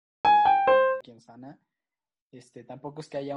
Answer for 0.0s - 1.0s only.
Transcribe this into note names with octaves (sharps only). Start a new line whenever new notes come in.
G#5
G5
C5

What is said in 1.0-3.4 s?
quien sana. Este, tampoco es que haya